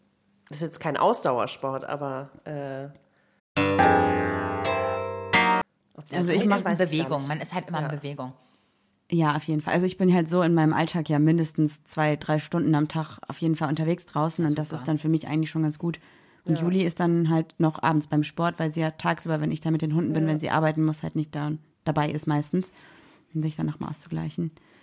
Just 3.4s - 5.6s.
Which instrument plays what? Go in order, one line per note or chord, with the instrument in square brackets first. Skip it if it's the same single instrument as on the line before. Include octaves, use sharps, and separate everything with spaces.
[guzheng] G2 [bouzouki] D3
[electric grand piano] F2 G5 G#5 [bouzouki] G#3 A3
[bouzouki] E4 A#4 C5
[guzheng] F#3 A#3 D#4 [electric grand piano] B6 C7